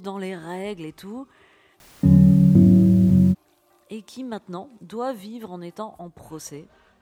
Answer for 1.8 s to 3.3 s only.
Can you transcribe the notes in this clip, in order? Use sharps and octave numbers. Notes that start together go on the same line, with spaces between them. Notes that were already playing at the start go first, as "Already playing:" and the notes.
E2 D3 F#3 C#4
G#2 F#3 B3 E4
F#2 C#3 F#3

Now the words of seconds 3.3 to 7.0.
et qui maintenant doit vivre en étant en procès,